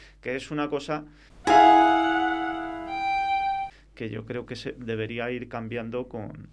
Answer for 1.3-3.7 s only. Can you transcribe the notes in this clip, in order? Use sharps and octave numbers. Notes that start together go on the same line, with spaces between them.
E4 G#4 F5 F#5
G5